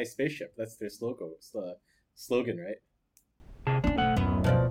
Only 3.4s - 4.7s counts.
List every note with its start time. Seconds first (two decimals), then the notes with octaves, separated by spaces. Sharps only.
3.67 C3 G#4 A5
3.84 A#3 C#4 D4
3.98 F#1 B1 A3 F#5
4.17 D1 F#2 B3
4.44 B2 F3 D5